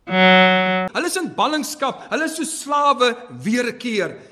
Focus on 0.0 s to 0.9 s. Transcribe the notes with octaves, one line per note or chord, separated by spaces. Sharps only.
F#3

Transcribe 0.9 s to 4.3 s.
Hulle is in ballingskap. Hulle is so slawe weer 'n keer.